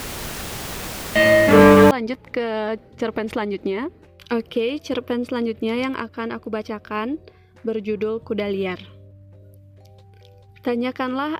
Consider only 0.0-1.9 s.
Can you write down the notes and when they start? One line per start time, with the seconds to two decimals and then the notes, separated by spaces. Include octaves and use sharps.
1.16 A2 D#5
1.48 G2 D3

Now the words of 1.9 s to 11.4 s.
lanjut ke cerpen selanjutnya oke okay, cerpen selanjutnya yang akan aku bacakan berjudul kuda liar tanyakanlah